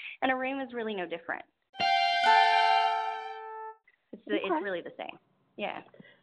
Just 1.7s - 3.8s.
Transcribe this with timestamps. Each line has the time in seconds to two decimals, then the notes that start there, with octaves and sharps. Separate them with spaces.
1.81 F5 G5
2.23 A4 F#5